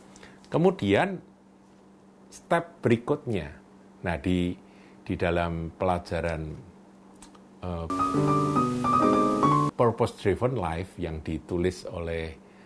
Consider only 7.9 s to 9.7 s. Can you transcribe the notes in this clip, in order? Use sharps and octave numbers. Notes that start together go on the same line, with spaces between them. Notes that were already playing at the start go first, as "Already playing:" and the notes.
Already playing: F#2 D6
D#6
D3 G3
D6
B2 D#6
D6
D#6
G#3 C4 D#4 D6
D6
D3 C#6
C6